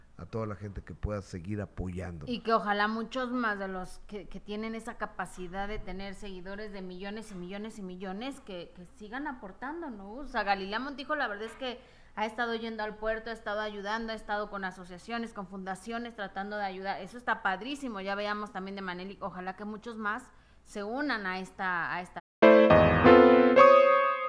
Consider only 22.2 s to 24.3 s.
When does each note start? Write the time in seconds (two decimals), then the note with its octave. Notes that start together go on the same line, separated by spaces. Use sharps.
22.42 A3 E4 C5 D5
22.70 G#1 E2 D#5
23.04 B3 C4 F4 A4 B4
23.56 C5 C#5 C#6 D#6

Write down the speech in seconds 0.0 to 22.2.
a toda la gente que pueda seguir apoyando. Y que ojalá muchos más de los que, que tienen esa capacidad de tener seguidores de millones y millones y millones que, que sigan aportando, ¿no? O sea, Galilea Montijo la verdad es que ha estado yendo al puerto, ha estado ayudando, ha estado con asociaciones, con fundaciones tratando de ayudar. Eso está padrísimo. Ya veíamos también de Maneli, ojalá que muchos más se unan a esta, a esta